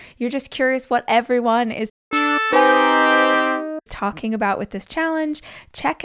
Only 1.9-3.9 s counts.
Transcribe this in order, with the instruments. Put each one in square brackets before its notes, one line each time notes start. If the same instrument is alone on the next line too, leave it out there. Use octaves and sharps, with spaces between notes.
[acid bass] D4 [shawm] A4
[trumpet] C4 [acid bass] D#4 [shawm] G4 [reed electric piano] B4 C5 G#5